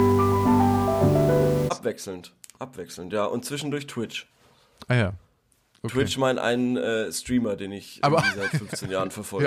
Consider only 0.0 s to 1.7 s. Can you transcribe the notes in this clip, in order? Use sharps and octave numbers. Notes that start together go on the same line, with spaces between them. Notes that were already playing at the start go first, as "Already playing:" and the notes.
Already playing: G1 G2 G3 B5
D6
B5
G1 G2 G3 A5
G5
G5
E5
D2 D3 G3 D5
E5
B4
B4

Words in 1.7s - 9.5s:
abwechselnd. Abwechselnd, ja. Und zwischendurch Twitch. ah ja. Okay. Twitch mein einen äh, Streamer, den ich Aber- seit 15 Jahren verfolge.